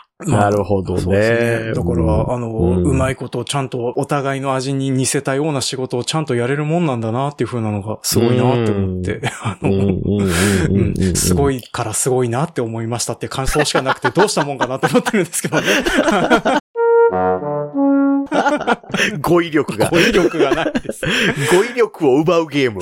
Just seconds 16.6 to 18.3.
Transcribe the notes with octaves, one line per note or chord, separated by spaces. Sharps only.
A#4
F#2
D3
C#4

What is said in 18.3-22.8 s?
語彙力が語、彙力がないです。語彙力を奪うゲーム。